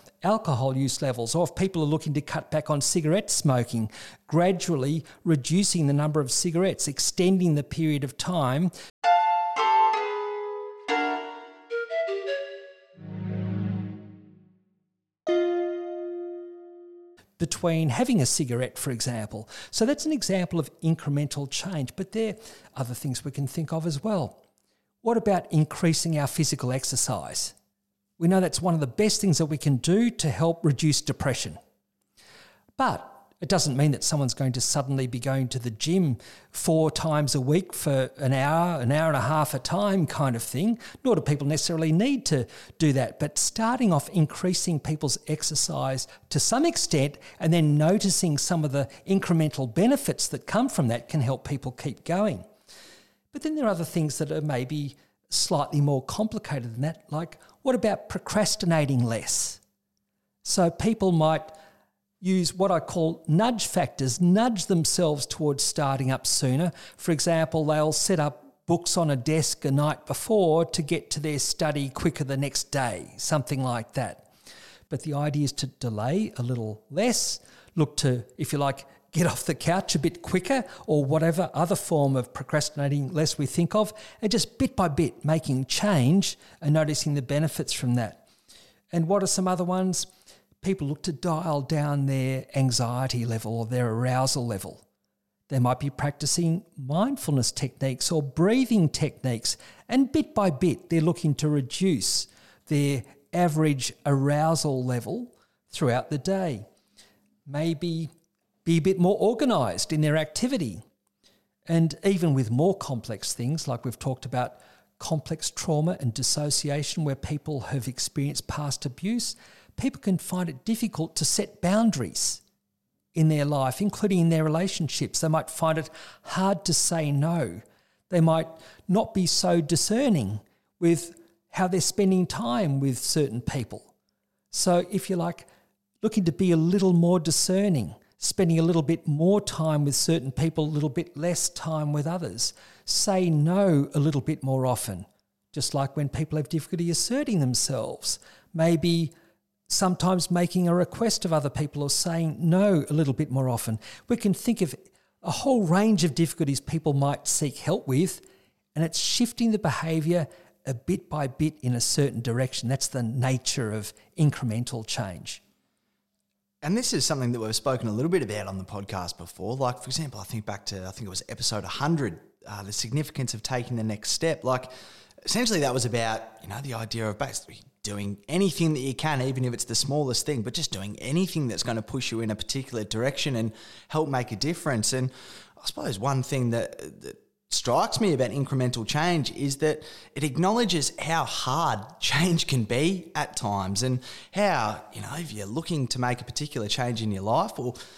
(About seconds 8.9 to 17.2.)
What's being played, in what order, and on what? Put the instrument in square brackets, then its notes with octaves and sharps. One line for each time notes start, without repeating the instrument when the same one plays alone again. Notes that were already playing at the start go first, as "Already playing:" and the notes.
[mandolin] F5 A5 F#6
G4 A4 C5
G#4 B4
D4 E4 F#4 A#4
[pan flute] A#4
E5
G4
C#5
[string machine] G#2 D#3 F#3
[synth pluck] F4 D#5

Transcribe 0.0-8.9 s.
alcohol use levels, or if people are looking to cut back on cigarette smoking, gradually reducing the number of cigarettes, extending the period of time